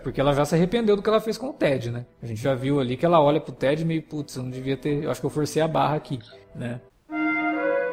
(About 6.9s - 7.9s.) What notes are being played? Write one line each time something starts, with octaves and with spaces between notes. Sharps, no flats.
D#4 F5
B4 C#5